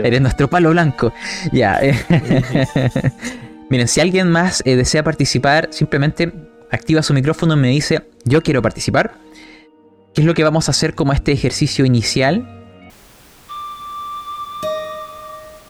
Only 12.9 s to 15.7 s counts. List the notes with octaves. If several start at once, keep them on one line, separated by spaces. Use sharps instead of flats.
D6
D#5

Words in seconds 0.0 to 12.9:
Eres nuestro palo blanco. Ya. Miren, si alguien más eh, desea participar, simplemente activa su micrófono y me dice, yo quiero participar. ¿Qué es lo que vamos a hacer como este ejercicio inicial?